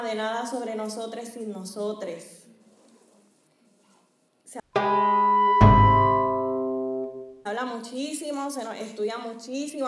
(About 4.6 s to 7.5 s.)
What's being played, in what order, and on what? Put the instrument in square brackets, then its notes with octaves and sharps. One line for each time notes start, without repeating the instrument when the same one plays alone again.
[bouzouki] G#3 [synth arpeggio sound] G4 [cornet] B5
[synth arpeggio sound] G1 G#2 [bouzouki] C3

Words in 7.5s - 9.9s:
habla muchísimo, se nos estudia muchísimo